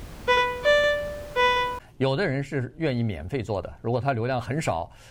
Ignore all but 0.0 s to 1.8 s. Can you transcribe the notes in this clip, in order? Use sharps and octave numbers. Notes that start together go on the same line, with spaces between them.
B4
D5
B4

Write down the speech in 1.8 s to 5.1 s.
有的人是愿意免费做的，如果他流量很少，